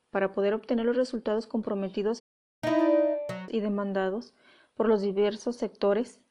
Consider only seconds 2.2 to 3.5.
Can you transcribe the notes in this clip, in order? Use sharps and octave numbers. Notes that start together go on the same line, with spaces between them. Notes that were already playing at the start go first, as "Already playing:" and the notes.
D#4 E4
D4 D5
F#3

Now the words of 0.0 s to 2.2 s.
para poder obtener los resultados comprometidos